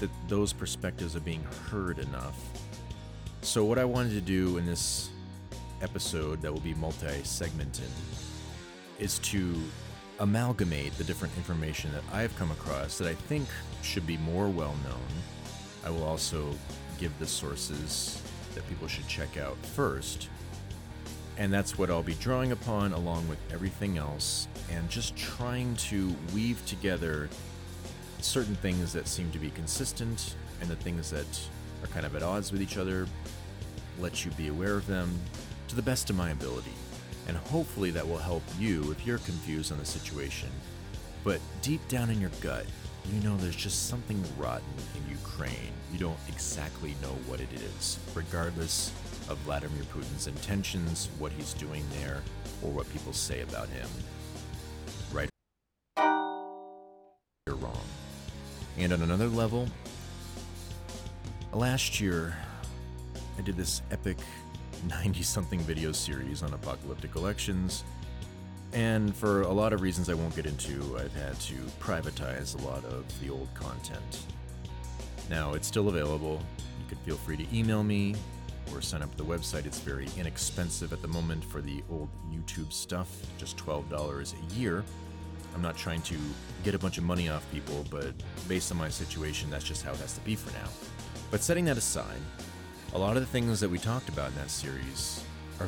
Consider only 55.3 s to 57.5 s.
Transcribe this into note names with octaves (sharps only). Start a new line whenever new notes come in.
G3 D#4 G4 F#5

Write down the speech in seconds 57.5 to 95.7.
or wrong. And on another level, last year, I did this epic 90 something video series on apocalyptic elections. And for a lot of reasons I won't get into, I've had to privatize a lot of the old content. Now, it's still available. You can feel free to email me or sign up for the website. It's very inexpensive at the moment for the old YouTube stuff, just $12 a year. I'm not trying to get a bunch of money off people, but based on my situation, that's just how it has to be for now. But setting that aside, a lot of the things that we talked about in that series are